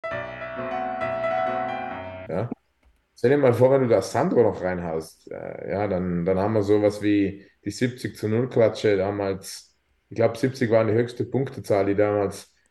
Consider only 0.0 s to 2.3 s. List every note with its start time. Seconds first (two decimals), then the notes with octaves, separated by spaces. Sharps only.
0.04 E5
0.11 B1 D5
0.41 E5
0.56 B2 A3 C4
0.71 F#5
1.01 B1 E5
1.24 E5
1.31 F#5
1.38 E5
1.46 B2 A3 C4 F#5
1.68 G5
1.91 F#2